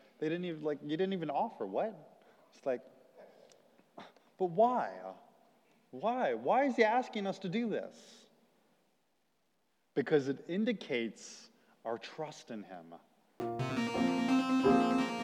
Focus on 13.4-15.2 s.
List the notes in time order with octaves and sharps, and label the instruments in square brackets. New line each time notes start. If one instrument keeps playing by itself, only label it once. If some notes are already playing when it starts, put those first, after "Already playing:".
Already playing: [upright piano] A#2 A#3 F4
[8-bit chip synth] C3
A#3
[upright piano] F3 C4 F4
[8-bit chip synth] C4
[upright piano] F3 A#3 G#4 C5
[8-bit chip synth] A#3